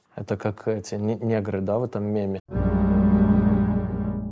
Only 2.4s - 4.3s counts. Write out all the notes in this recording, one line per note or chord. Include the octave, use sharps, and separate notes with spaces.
A#1 F#2 G3 G#3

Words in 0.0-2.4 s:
Это как эти не- негры, да, в этом меме?